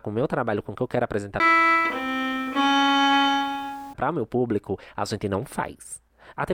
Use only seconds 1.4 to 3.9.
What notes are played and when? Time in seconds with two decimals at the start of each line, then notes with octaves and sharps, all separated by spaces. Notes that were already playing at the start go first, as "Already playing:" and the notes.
Already playing: E4
1.92 C4
2.54 C#4